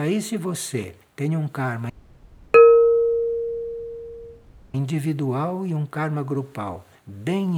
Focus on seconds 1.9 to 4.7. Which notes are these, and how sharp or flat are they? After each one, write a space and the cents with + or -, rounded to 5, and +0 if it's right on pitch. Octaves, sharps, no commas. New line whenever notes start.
A#4 -5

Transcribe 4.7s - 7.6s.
individual e um karma grupal bem